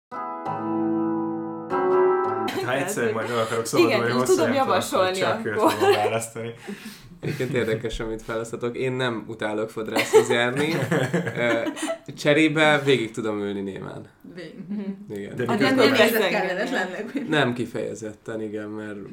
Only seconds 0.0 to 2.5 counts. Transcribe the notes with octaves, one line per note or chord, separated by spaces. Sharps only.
B3 E4 G#4
A2 D#3 E3
F#2 F#3 C4 B5
D#4 E4 G4 G#4
A2 E4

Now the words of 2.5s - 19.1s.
Hát, ha egyszer majd el akarok szabadulni Igen, tudom javasolni akkor. Választani. Egyébként érdekes, amit választatok. Én nem utálok fodrászhoz járni. Cserébe végig tudom ülni némán. Igen. De a nem, nem, kellemes lennek. Nem kifejezetten, igen, mert